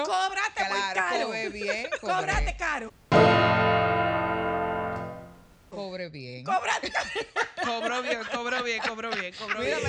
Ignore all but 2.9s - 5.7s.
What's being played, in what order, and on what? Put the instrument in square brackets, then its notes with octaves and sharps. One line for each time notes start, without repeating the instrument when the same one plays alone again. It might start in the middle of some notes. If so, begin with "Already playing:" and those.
[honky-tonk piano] F1 A2 F4 A4 D#5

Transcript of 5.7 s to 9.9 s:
Cobre bien. Cobraste caro. Cobró bien, cobró bien, cobró bien, cobró Mira, bien.